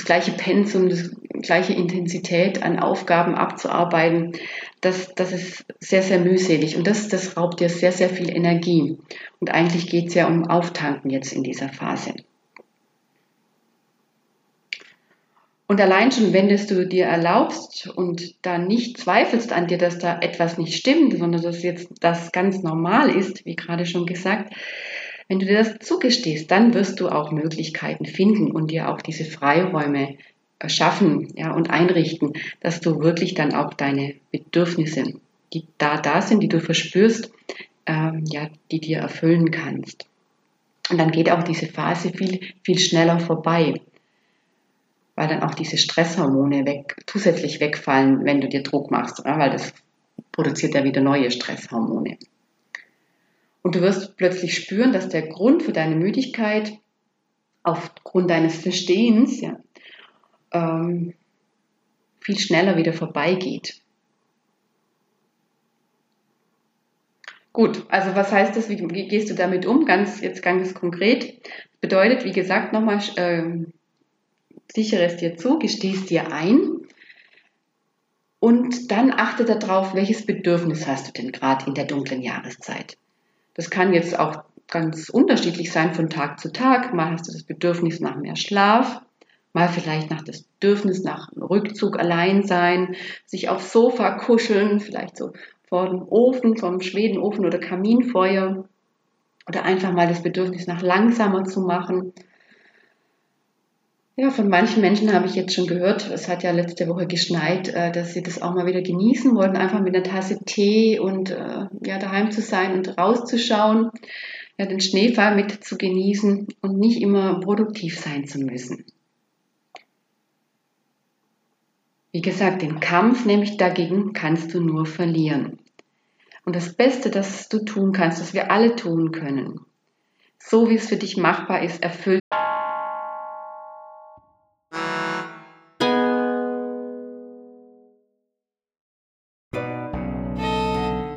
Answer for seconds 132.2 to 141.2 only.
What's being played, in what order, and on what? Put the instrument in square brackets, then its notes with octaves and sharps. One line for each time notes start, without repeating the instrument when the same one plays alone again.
[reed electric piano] D#5 G#5 A5 C6 C#6 F6
[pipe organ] D#3 F#3 A3 [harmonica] E3
[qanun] G#3 B3 G#5
[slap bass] B2 [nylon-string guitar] D#4 B4 D5
[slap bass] B1 C#3
[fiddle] A4 D#5
[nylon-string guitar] D3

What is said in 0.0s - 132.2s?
gleiche Pensum, das gleiche Intensität an Aufgaben abzuarbeiten, das, das ist sehr, sehr mühselig und das, das raubt dir sehr, sehr viel Energie. Und eigentlich geht es ja um Auftanken jetzt in dieser Phase. Und allein schon, wenn du dir erlaubst und da nicht zweifelst an dir, dass da etwas nicht stimmt, sondern dass jetzt das ganz normal ist, wie gerade schon gesagt, wenn du dir das zugestehst, dann wirst du auch Möglichkeiten finden und dir auch diese Freiräume schaffen ja, und einrichten, dass du wirklich dann auch deine Bedürfnisse, die da da sind, die du verspürst, ähm, ja, die dir erfüllen kannst. Und dann geht auch diese Phase viel, viel schneller vorbei, weil dann auch diese Stresshormone weg, zusätzlich wegfallen, wenn du dir Druck machst, ja, weil das produziert ja wieder neue Stresshormone. Und du wirst plötzlich spüren, dass der Grund für deine Müdigkeit aufgrund deines Verstehens ja, ähm, viel schneller wieder vorbeigeht. Gut, also was heißt das? Wie, gehst du damit um? Ganz jetzt ganz konkret. Bedeutet, wie gesagt, nochmal, äh, sichere es dir zu, gestehst dir ein und dann achte darauf, welches Bedürfnis hast du denn gerade in der dunklen Jahreszeit. Das kann jetzt auch ganz unterschiedlich sein von Tag zu Tag. Mal hast du das Bedürfnis nach mehr Schlaf, mal vielleicht nach das Bedürfnis nach Rückzug allein sein, sich aufs Sofa kuscheln, vielleicht so vor dem Ofen, vom Schwedenofen oder Kaminfeuer oder einfach mal das Bedürfnis nach langsamer zu machen. Ja, von manchen Menschen habe ich jetzt schon gehört, es hat ja letzte Woche geschneit, äh, dass sie das auch mal wieder genießen wollten, einfach mit einer Tasse Tee und äh, ja, daheim zu sein und rauszuschauen, ja, den Schneefall mit zu genießen und nicht immer produktiv sein zu müssen. Wie gesagt, den Kampf nämlich dagegen kannst du nur verlieren. Und das Beste, das du tun kannst, das wir alle tun können, so wie es für dich machbar ist, erfüll